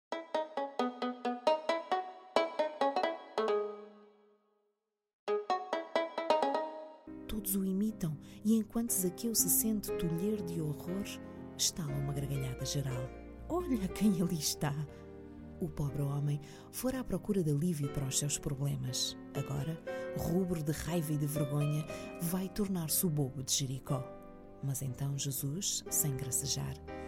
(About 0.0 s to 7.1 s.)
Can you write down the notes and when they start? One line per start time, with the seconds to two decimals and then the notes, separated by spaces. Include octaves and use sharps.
0.12 E4
0.34 D#4
0.57 C#4
0.79 B3
1.02 B3
1.25 B3
1.47 D#4
1.69 E4
1.91 F#4
2.36 E4
2.59 D#4
2.81 C#4
2.96 F#4
3.03 E4
3.38 A3
3.48 G#3
5.28 G#3
5.50 F#4
5.73 E4
5.95 E4
6.18 E4
6.30 D#4
6.42 C#4
6.54 D#4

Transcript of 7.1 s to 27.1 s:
Todos o imitam e enquanto Zaqueu se sente tolher de horror, estala uma gargalhada geral. Olha quem ali está! O pobre homem fora à procura de alívio para os seus problemas. Agora, rubro de raiva e de vergonha, vai tornar-se o bobo de Jericó. Mas então Jesus, sem gracejar,